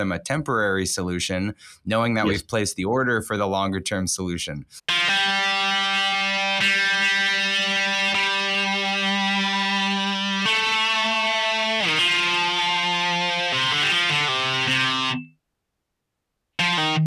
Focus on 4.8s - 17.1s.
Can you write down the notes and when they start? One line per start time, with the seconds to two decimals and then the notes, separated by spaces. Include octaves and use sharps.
4.89 F3
5.08 G3
6.61 G3
8.15 G3
10.46 A3
11.87 D#3
11.99 F3
13.52 C3
13.72 D3
13.83 G3
13.91 F3
14.10 D3
14.28 C3
14.68 C3
16.60 F3
16.78 D#3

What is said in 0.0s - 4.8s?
them a temporary solution, knowing that yes. we've placed the order for the longer term solution?